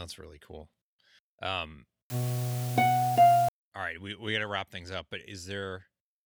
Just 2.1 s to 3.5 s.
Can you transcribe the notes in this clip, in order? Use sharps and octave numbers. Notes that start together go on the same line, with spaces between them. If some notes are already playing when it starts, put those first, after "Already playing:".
Already playing: B2
F#5
F5